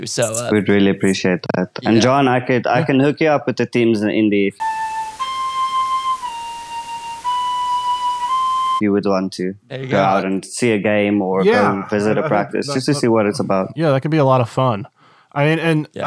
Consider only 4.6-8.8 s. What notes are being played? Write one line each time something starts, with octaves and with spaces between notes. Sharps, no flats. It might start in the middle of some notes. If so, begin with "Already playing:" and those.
Already playing: A5
C6
B5
A#5
B5
B5
C6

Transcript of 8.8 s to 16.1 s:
you would want to There you go go. out and see a game or Yeah. go visit a practice that- just to that- see what it's about. Yeah, that could be a lot of fun. I mean, and Yeah.